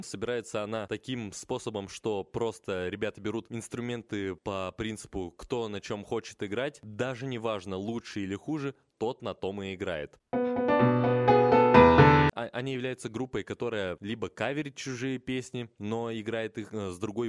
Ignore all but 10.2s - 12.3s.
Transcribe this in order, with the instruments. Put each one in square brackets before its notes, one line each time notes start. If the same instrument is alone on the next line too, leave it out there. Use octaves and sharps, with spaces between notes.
[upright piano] B3
B3
D4
B2
B3
B3 G#4
B3 A4
E2 B4
D3 A4